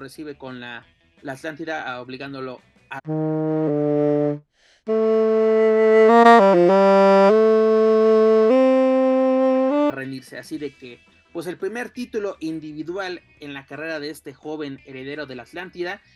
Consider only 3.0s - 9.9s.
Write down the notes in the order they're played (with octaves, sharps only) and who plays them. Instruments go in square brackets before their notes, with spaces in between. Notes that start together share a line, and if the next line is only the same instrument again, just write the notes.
[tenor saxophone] D#3
D3
A3
A#3
A#3
G3
F3
G3
A3
C4
D4